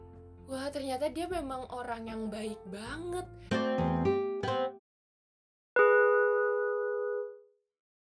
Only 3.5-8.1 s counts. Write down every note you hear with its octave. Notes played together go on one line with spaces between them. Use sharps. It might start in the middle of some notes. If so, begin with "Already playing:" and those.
A3 C4 F#4 D5
E2
G4
B3 C4 G5
G#4 B4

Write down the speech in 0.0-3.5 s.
wah ternyata dia memang orang yang baik banget.